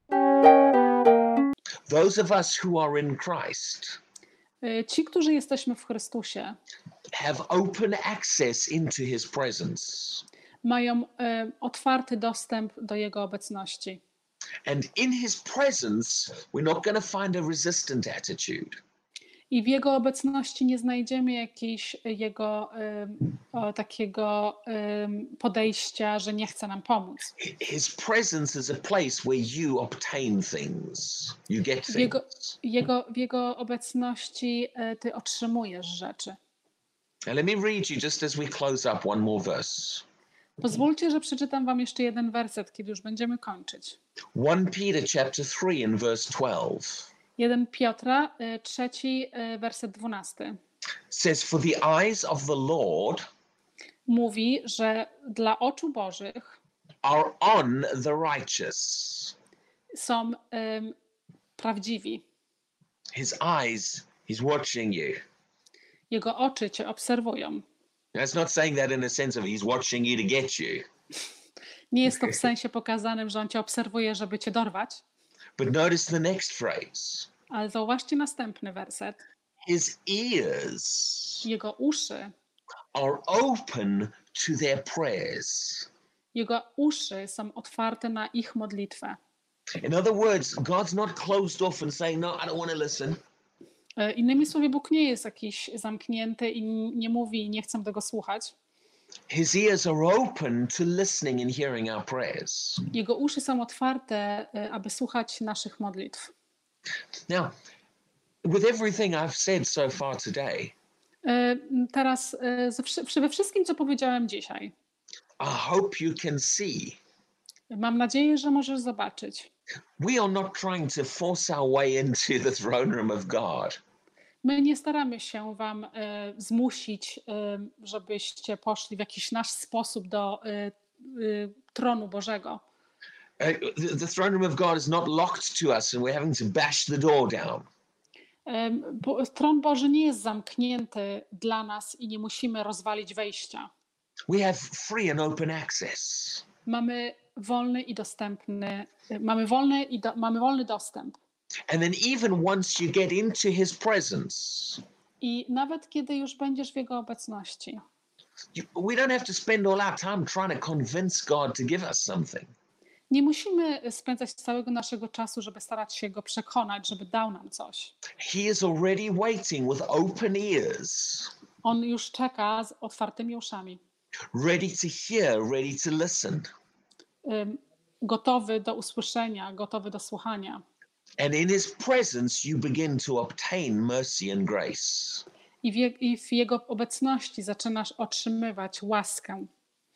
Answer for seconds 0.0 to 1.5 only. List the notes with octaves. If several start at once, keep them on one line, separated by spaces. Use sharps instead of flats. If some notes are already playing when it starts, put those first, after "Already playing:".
C#4 G4
A#4 D#5 G5
B3 G4
A#3 A#4 D#5 G5
C#4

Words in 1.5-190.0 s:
those of us who are in Christ y, ci, którzy jesteśmy w Chrystusie, have open access into his presence. Mają y, otwarty dostęp do Jego obecności. And in his presence, we're not going to find a resistant attitude. I w Jego obecności nie znajdziemy jakiejś Jego ym, o, takiego ym, podejścia, że nie chce nam pomóc. His presence is a place where you obtain things, you get W Jego, things. jego, w jego obecności Ty otrzymujesz rzeczy. Now, let me read you just as we close up one more verse. Pozwólcie, że przeczytam Wam jeszcze jeden werset, kiedy już będziemy kończyć. 1 Peter chapter 3 and verse 12 1 Piotra, y, trzeci y, werset 12. says, For the eyes of the Lord Mówi, że dla oczu Bożych are on the righteous. są ym, prawdziwi. His eyes, he's watching you. Jego oczy Cię obserwują. It's not saying that in a sense of he's watching you to get you, Nie jest to w sensie pokazanym, że On Cię obserwuje, żeby Cię dorwać, but notice the next phrase. ale zauważcie następny werset. His ears Jego uszy, are open to their prayers. Jego uszy są otwarte na ich modlitwę. In other words, God's not closed off and saying, No, I don't want to listen. E, Innymi słowy, Bóg nie jest jakiś zamknięty i nie mówi, nie chcę tego słuchać. His ears are open to listening and hearing our prayers. Jego uszy są otwarte, e, aby słuchać naszych modlitw. Now, with everything I've said so far today, E, Teraz we wszystkim, co powiedziałem dzisiaj, I hope you can see mam nadzieję, że możesz zobaczyć. we are not trying to force our way into the throne room of God. My nie staramy się Wam e, zmusić, e, żebyście poszli w jakiś nasz sposób do e, tronu Bożego. The, throne room of God is not locked to us and we're having to bash the door down. Bo Tron Boży nie jest zamknięty dla nas i nie musimy rozwalić wejścia. We have free and open access. Mamy wolny i dostępny, mamy wolny, i do, mamy wolny dostęp. And then, even once you get into his presence, I nawet kiedy już będziesz w Jego obecności, you, we don't have to spend all our time trying to convince God to give us something. nie musimy spędzać całego naszego czasu, żeby starać się Go przekonać, żeby dał nam coś. He is already waiting with open ears, On już czeka z otwartymi uszami, ready to hear, ready to listen. gotowy do usłyszenia, gotowy do słuchania. And in his presence, you begin to obtain mercy and grace. I w, je, I w Jego obecności zaczynasz otrzymywać łaskę.